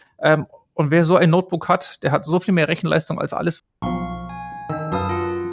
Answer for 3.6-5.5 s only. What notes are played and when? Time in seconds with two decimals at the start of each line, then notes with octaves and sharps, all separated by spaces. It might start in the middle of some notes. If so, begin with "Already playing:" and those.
3.82 B1 F3 F5 C#6
4.29 G#5
4.70 D#3 D4 E6
4.92 F#2 A#4 B4 F5 A5 D#6
5.09 F4 F#5